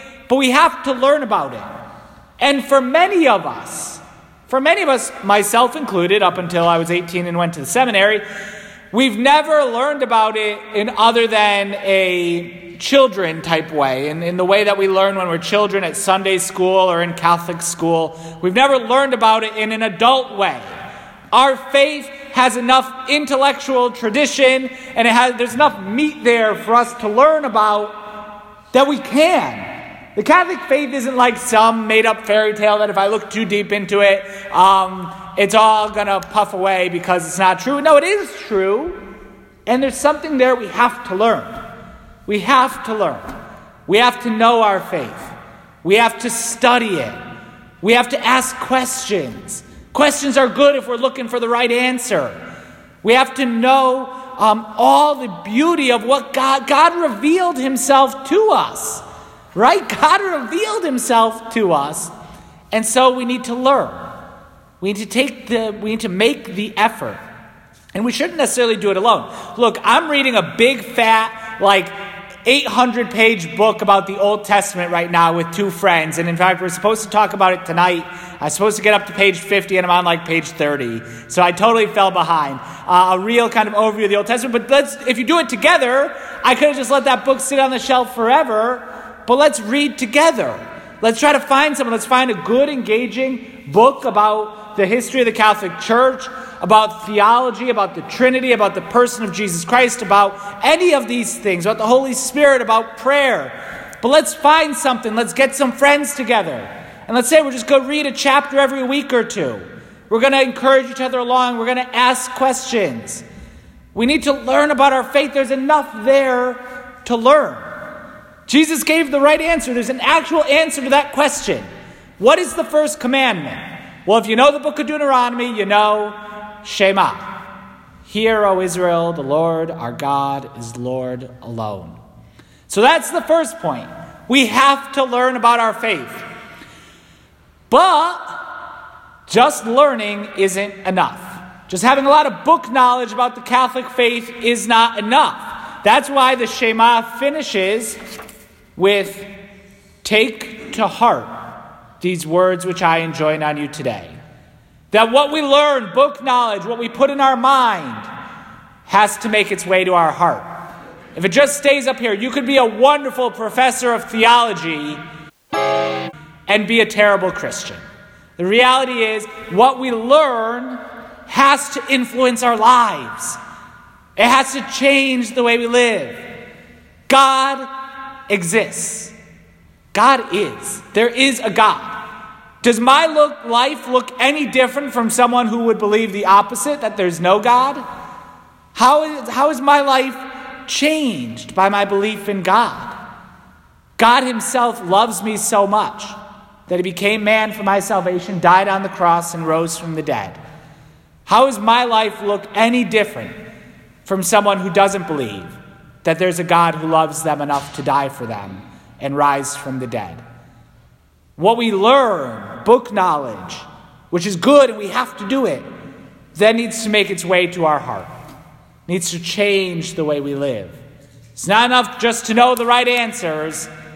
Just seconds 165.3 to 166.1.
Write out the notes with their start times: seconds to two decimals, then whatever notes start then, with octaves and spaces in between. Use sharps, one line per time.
165.53 E4 G#4 C5 C#5 E5 G5 G#5 D6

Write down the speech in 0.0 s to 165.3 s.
but we have to learn about it. And for many of us, for many of us, myself included, up until I was 18 and went to the seminary, we've never learned about it in other than a children type way, in, in the way that we learn when we're children at Sunday school or in Catholic school. We've never learned about it in an adult way. Our faith has enough intellectual tradition and it has, there's enough meat there for us to learn about that we can. The Catholic faith isn't like some made up fairy tale that if I look too deep into it, um, it's all going to puff away because it's not true. No, it is true. And there's something there we have to learn. We have to learn. We have to know our faith. We have to study it. We have to ask questions. Questions are good if we're looking for the right answer. We have to know um, all the beauty of what God, God revealed Himself to us. Right? God revealed Himself to us. And so we need to learn. We need to take the, we need to make the effort. And we shouldn't necessarily do it alone. Look, I'm reading a big fat, like 800 page book about the Old Testament right now with two friends. And in fact, we're supposed to talk about it tonight. I was supposed to get up to page 50 and I'm on like page 30. So I totally fell behind. Uh, a real kind of overview of the Old Testament. But let's, if you do it together, I could have just let that book sit on the shelf forever. But let's read together. Let's try to find someone. Let's find a good, engaging book about the history of the Catholic Church about theology, about the Trinity, about the person of Jesus Christ, about any of these things, about the Holy Spirit, about prayer. But let's find something. Let's get some friends together. And let's say we're just going to read a chapter every week or two. We're going to encourage each other along. We're going to ask questions. We need to learn about our faith. There's enough there to learn. Jesus gave the right answer. There's an actual answer to that question. What is the first commandment? Well, if you know the book of Deuteronomy, you know Shema. Hear, O Israel, the Lord our God is Lord alone. So that's the first point. We have to learn about our faith. But just learning isn't enough. Just having a lot of book knowledge about the Catholic faith is not enough. That's why the Shema finishes with take to heart these words which I enjoin on you today. That what we learn, book knowledge, what we put in our mind, has to make its way to our heart. If it just stays up here, you could be a wonderful professor of theology